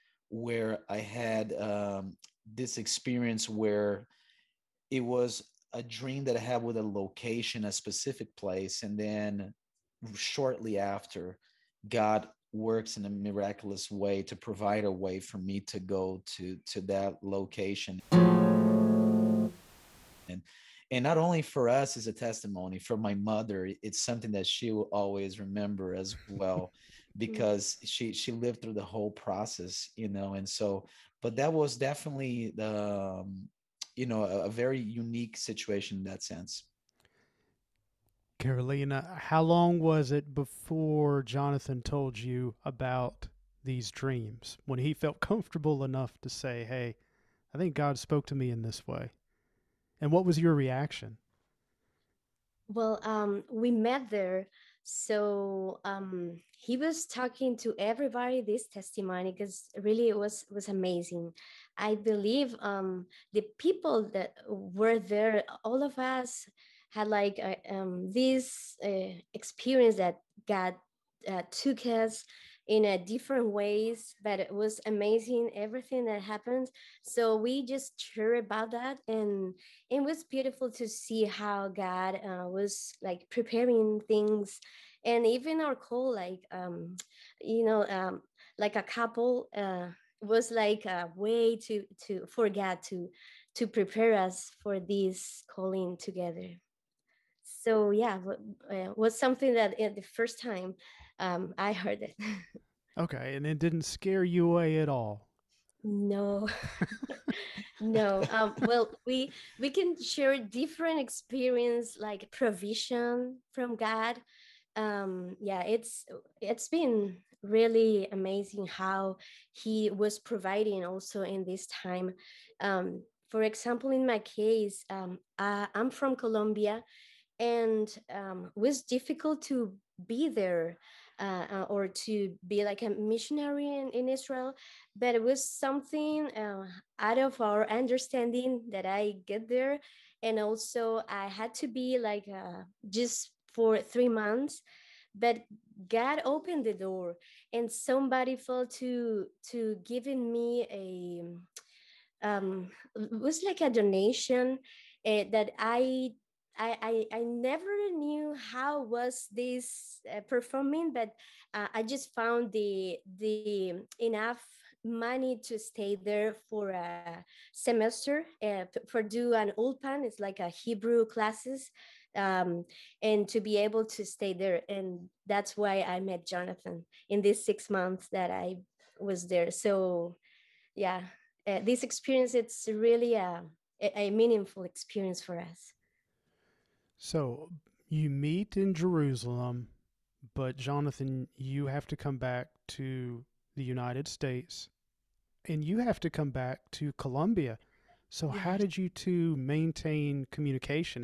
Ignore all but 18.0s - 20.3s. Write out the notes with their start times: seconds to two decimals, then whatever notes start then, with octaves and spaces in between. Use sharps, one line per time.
18.12 A2 F3 F#3 G#3 A3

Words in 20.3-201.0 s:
And and not only for us as a testimony for my mother it's something that she will always remember as well because she she lived through the whole process you know and so but that was definitely the um, you know a, a very unique situation in that sense. Carolina how long was it before jonathan told you about these dreams? When he felt comfortable enough to say hey i think god spoke to me in this way and what was your reaction? Well, um, we met there. So um, he was talking to everybody this testimony because really it was was amazing. I believe um, the people that were there, all of us had like uh, um, this uh, experience that God uh, took us in a different ways but it was amazing everything that happened. So we just share about that and it was beautiful to see how god uh, was like preparing things. And even our call like um you know um like a couple uh was like a way to to forget to to prepare us for this calling together so yeah uh, was something that uh, the first time um, i heard it? Okay and it didn't scare you away at all? No. No um, well we we can share different experience like provision from god. Um yeah it's it's been really amazing how he was providing also in this time. Um for example in my case um, I, i'm from colombia and um, was difficult to be there uh, uh, or to be like a missionary in, in Israel, but it was something uh, out of our understanding that I get there, and also I had to be like uh, just for three months, but God opened the door, and somebody felt to to giving me a um, was like a donation uh, that I I, I, I never knew how was this uh, performing, but uh, I just found the the enough money to stay there for a semester uh, for do an ulpan. It's like a Hebrew classes, um, and to be able to stay there, and that's why I met Jonathan in these six months that I was there. So, yeah, uh, this experience it's really a, a meaningful experience for us. So you meet in Jerusalem, but Jonathan, you have to come back to the United States and you have to come back to Colombia. So, how did you two maintain communication?